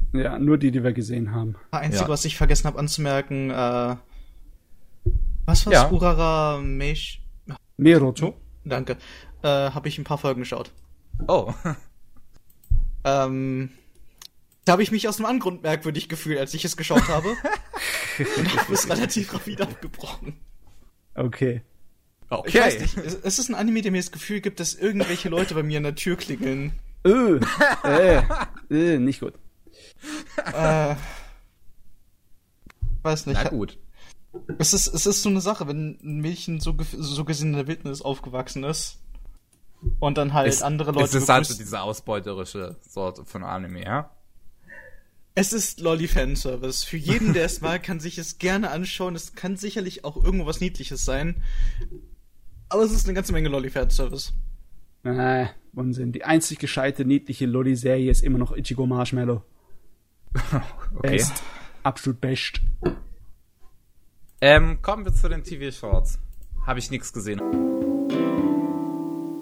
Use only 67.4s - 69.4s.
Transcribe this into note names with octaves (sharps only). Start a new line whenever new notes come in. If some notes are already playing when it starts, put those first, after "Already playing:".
Already playing: G3 B3 E4 G#4
C4
C#4
E3 G3 C4
D4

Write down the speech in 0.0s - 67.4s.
Ja, nur die, die wir gesehen haben. Das Einzige, Ja. was ich vergessen habe anzumerken, äh, was war's? Ja. Urara Meish. Meroto. Danke. Äh, habe ich ein paar Folgen geschaut. Oh, Ähm, da habe ich mich aus dem Angrund merkwürdig gefühlt, als ich es geschaut habe. und habe es relativ rapid abgebrochen. Okay. okay. Ich weiß nicht, es, ist ein Anime, der mir das Gefühl gibt, dass irgendwelche Leute bei mir an der Tür klingeln. Äh, äh, äh, nicht gut. Äh, weiß nicht. Na gut. Es ist, es ist so eine Sache, wenn ein Mädchen so, so gesehen in der Wildnis aufgewachsen ist und dann halt Es, andere Leute es ist halt so diese ausbeuterische Sorte von Anime, ja? Es ist Lolly Fanservice. Für jeden, der es mag, kann sich es gerne anschauen. Es kann sicherlich auch irgendwo was Niedliches sein. Aber es ist eine ganze Menge Lolly Fanservice. Äh, Unsinn. Die einzig gescheite, niedliche Lolli-Serie ist immer noch Ichigo Marshmallow. Okay. Best. Absolut best. Ähm, kommen wir zu den TV-Shorts. Habe ich nichts gesehen.